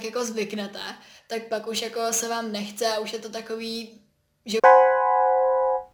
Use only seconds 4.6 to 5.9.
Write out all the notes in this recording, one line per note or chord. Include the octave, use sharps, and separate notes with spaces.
C5 F#5 G#5 B5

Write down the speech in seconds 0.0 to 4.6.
jako zvyknete, tak pak už jako se vám nechce a už je to takový že